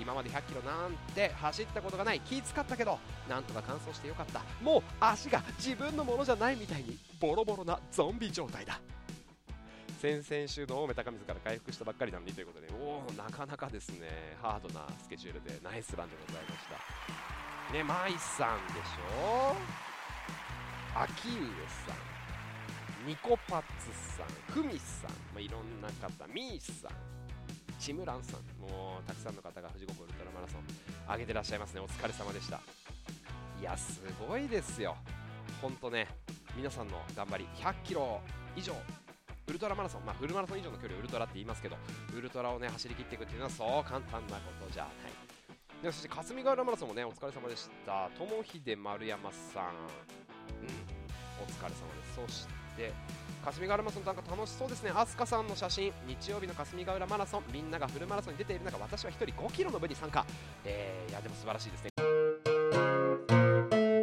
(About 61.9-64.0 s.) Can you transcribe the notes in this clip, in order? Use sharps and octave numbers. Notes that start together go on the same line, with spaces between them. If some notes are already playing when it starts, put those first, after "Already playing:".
D#3
D#3
C#3 F3 G#3
A#2 F3
A3